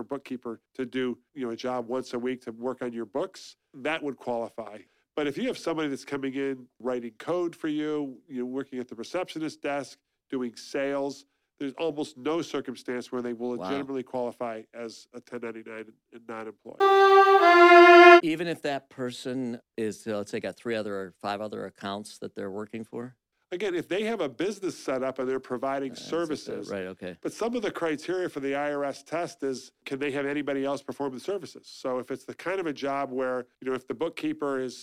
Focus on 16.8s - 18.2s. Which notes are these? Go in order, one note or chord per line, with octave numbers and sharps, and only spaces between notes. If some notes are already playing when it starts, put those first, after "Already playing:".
Already playing: G4
F4